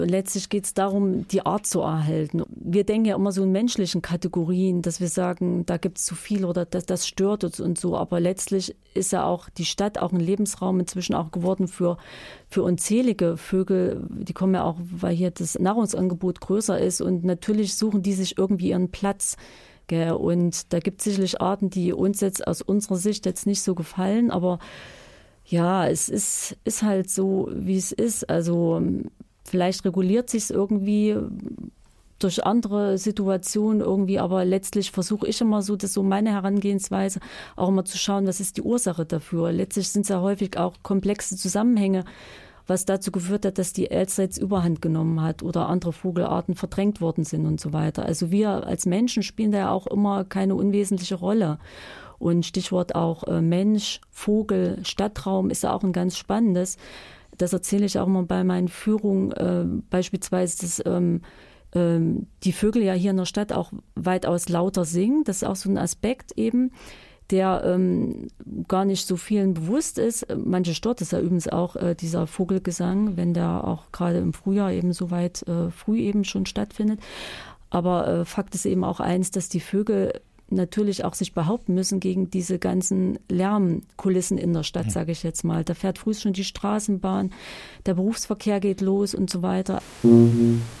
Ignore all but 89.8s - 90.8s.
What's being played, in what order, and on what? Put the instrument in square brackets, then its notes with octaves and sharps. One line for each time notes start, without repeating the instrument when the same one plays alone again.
[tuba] A#2
A#2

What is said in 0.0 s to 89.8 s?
und letztlich geht es darum, die Art zu erhalten. Wir denken ja immer so in menschlichen Kategorien, dass wir sagen, da gibt es zu viel oder das, das stört uns und so, aber letztlich ist ja auch die Stadt auch ein Lebensraum inzwischen auch geworden für, für unzählige Vögel. Die kommen ja auch, weil hier das Nahrungsangebot größer ist und natürlich suchen die sich irgendwie ihren Platz. Gell? Und da gibt es sicherlich Arten, die uns jetzt aus unserer Sicht jetzt nicht so gefallen, aber ja, es ist, ist halt so, wie es ist. Also vielleicht reguliert sich es irgendwie durch andere Situationen irgendwie, aber letztlich versuche ich immer so, das so meine Herangehensweise, auch immer zu schauen, was ist die Ursache dafür. Letztlich sind es ja häufig auch komplexe Zusammenhänge, was dazu geführt hat, dass die Elster jetzt Überhand genommen hat oder andere Vogelarten verdrängt worden sind und so weiter. Also wir als Menschen spielen da ja auch immer keine unwesentliche Rolle. Und Stichwort auch äh, Mensch, Vogel, Stadtraum ist ja auch ein ganz spannendes. Das erzähle ich auch immer bei meinen Führungen, äh, beispielsweise, dass ähm, ähm, die Vögel ja hier in der Stadt auch weitaus lauter singen. Das ist auch so ein Aspekt eben der ähm, gar nicht so vielen bewusst ist. Manche stört es ja übrigens auch, äh, dieser Vogelgesang, wenn der auch gerade im Frühjahr eben so weit äh, früh eben schon stattfindet. Aber äh, Fakt ist eben auch eins, dass die Vögel natürlich auch sich behaupten müssen gegen diese ganzen Lärmkulissen in der Stadt, sage ich jetzt mal. Da fährt früh schon die Straßenbahn, der Berufsverkehr geht los und so weiter.